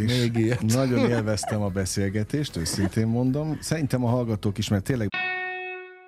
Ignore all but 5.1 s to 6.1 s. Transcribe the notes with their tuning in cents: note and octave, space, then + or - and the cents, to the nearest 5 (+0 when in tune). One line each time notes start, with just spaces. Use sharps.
F#4 -10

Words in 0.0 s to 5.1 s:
is. Még ilyet. Nagyon élveztem a beszélgetést, őszintén mondom. Szerintem a hallgatók is, mert tényleg